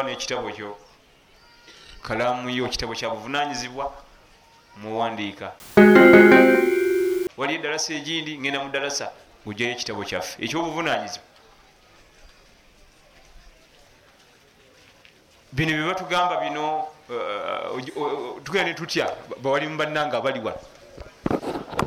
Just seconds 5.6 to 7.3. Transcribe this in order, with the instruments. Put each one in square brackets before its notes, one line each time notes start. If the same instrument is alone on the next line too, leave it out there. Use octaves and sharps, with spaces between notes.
[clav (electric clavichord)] G#3 [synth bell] F#4
[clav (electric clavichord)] C4 [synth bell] F4
[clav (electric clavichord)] G#3 [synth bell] F#4
[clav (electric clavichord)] C4 [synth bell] G4